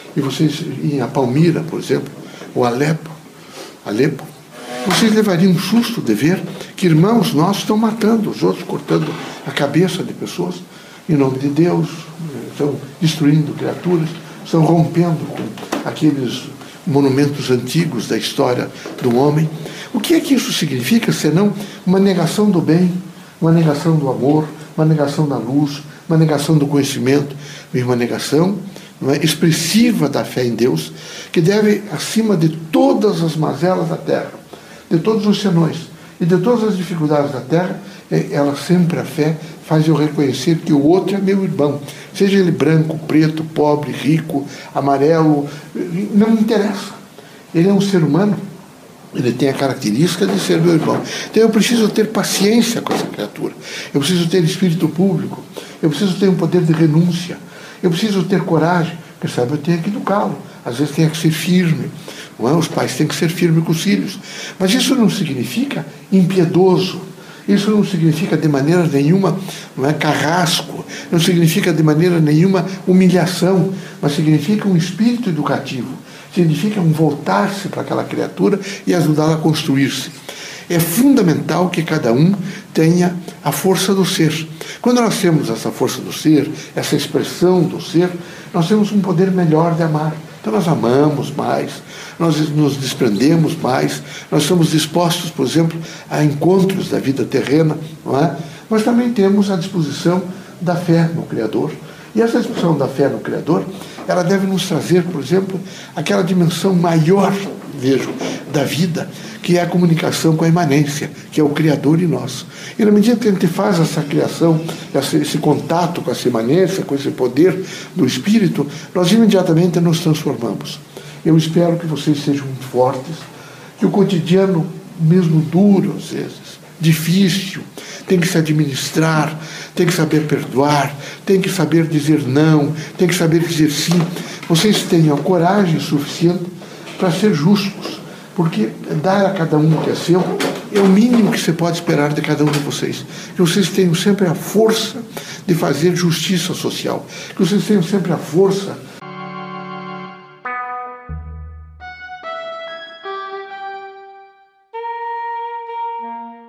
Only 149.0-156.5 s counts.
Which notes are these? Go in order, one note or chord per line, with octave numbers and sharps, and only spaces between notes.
D3 F#3 G5 C6 C#6 F6
B3
D#2
F#5
E5
G#6
G4
G5
A#4
A#4
A#3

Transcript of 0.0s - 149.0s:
e vocês irem a Palmira, por exemplo, ou Alepo, Alepo, vocês levariam um susto de ver que irmãos nossos estão matando os outros, cortando a cabeça de pessoas em nome de Deus, estão destruindo criaturas, estão rompendo com aqueles monumentos antigos da história do homem. O que é que isso significa senão uma negação do bem, uma negação do amor, uma negação da luz, uma negação do conhecimento e uma negação é, expressiva da fé em Deus, que deve, acima de todas as mazelas da terra, de todos os senões e de todas as dificuldades da terra, é, ela sempre a fé faz eu reconhecer que o outro é meu irmão, seja ele branco, preto, pobre, rico, amarelo, não me interessa. Ele é um ser humano, ele tem a característica de ser meu irmão. Então eu preciso ter paciência com essa criatura, eu preciso ter espírito público, eu preciso ter um poder de renúncia, eu preciso ter coragem, porque sabe, eu tenho que educá-lo, às vezes tenho que ser firme, é? Os pais têm que ser firmes com os filhos. Mas isso não significa impiedoso. Isso não significa de maneira nenhuma não é, carrasco, não significa de maneira nenhuma humilhação, mas significa um espírito educativo, significa um voltar-se para aquela criatura e ajudá-la a construir-se. É fundamental que cada um tenha a força do ser. Quando nós temos essa força do ser, essa expressão do ser, nós temos um poder melhor de amar. Então nós amamos mais, nós nos desprendemos mais, nós estamos dispostos, por exemplo, a encontros da vida terrena, não é? mas também temos a disposição da fé no Criador. E essa disposição da fé no Criador, ela deve nos trazer, por exemplo, aquela dimensão maior, vejo, da vida, que é a comunicação com a imanência, que é o Criador em nós. E na medida que a gente faz essa criação, esse contato com essa imanência, com esse poder do Espírito, nós imediatamente nos transformamos. Eu espero que vocês sejam muito fortes, que o cotidiano, mesmo duro às vezes, difícil, tem que se administrar, tem que saber perdoar, tem que saber dizer não, tem que saber dizer sim. Vocês tenham coragem suficiente para ser justos, porque dar a cada um o que é seu é o mínimo que você pode esperar de cada um de vocês. Que vocês tenham sempre a força de fazer justiça social, que vocês tenham sempre a força,